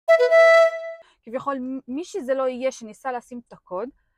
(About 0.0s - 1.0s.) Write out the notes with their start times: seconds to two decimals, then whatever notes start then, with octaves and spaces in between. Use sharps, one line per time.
0.08 E5
0.19 B4
0.30 E5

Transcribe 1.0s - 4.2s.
כביכול, מי שזה לא יהיה שניסה לשים את הקוד,